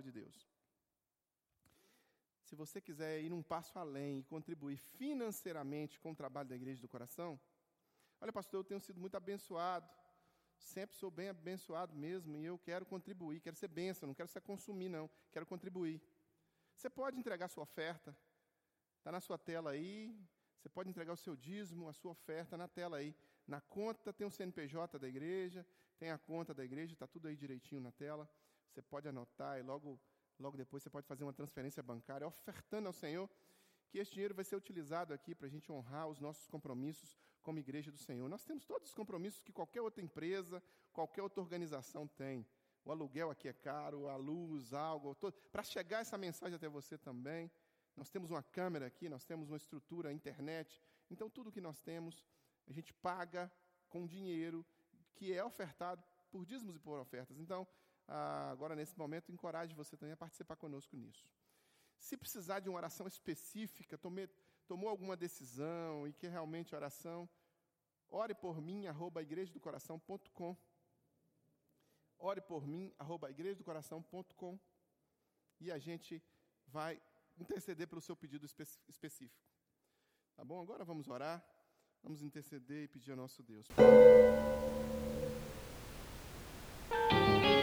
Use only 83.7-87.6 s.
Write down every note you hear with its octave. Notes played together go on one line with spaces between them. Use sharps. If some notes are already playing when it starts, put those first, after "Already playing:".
D2 B4 C5
A#4 A5 G6
D2 G#2 F3 G4
G#2
C#4 G#4 C#5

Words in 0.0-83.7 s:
de Deus. Se você quiser ir um passo além e contribuir financeiramente com o trabalho da Igreja do Coração, olha, pastor, eu tenho sido muito abençoado. Sempre sou bem abençoado mesmo e eu quero contribuir, quero ser bênção, não quero ser consumir, não, quero contribuir. Você pode entregar sua oferta, está na sua tela aí. Você pode entregar o seu dízimo, a sua oferta na tela aí. Na conta tem o CNPJ da igreja, tem a conta da igreja, está tudo aí direitinho na tela. Você pode anotar e logo, logo depois você pode fazer uma transferência bancária, ofertando ao Senhor que este dinheiro vai ser utilizado aqui para a gente honrar os nossos compromissos como igreja do Senhor. Nós temos todos os compromissos que qualquer outra empresa, qualquer outra organização tem o aluguel aqui é caro, a luz, algo. Para chegar essa mensagem até você também, nós temos uma câmera aqui, nós temos uma estrutura, internet. Então, tudo que nós temos, a gente paga com dinheiro que é ofertado por dízimos e por ofertas. Então, agora, nesse momento, encoraje você também a participar conosco nisso. Se precisar de uma oração específica, tome, tomou alguma decisão e que realmente oração, ore por mim, arroba igrejadocoração.com ore por mim, arroba igrejadocoração.com e a gente vai interceder pelo seu pedido espe específico. Tá bom? Agora vamos orar, vamos interceder e pedir ao nosso Deus.